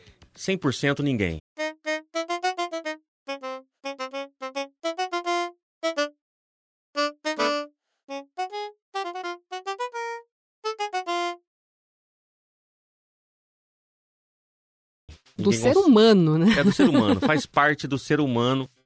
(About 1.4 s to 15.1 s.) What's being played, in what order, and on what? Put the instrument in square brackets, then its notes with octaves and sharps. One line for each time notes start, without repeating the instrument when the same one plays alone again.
[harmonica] D#4
D#4
E4
F4
F#4
F4
E4
D#4
C#4
C4
C#4
C4
C#4
C4
C#4
E4
F#4
F4
F4
E4
D4
D4
D#4
A3 B3 D4
C#4
F#4
G#4
G4
F4
F#4
F4
F#4
G4
B4
A#4
A4
G#4
F#4
F4